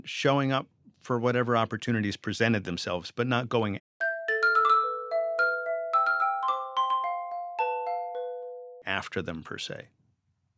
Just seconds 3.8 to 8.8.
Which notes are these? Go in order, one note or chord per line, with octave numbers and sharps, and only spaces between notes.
E5 G6
A4 A6
F6
A4 E6
D6
E6
B4
E5
B4 F6
E5
G5 E6
F6
G5 E6
C6
C5 D6
G5 C6
C6
F5
F5
B4 A5
F5
B4
B4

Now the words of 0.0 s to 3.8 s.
showing up for whatever opportunities presented themselves, but not going